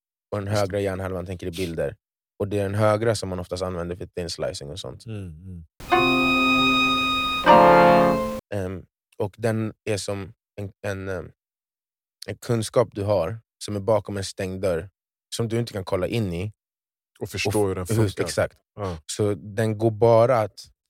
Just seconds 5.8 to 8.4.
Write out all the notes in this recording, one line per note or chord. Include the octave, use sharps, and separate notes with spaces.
C3 F4 F#4 D#6
C#3 F3 A3 D#4 C5 D5 A#5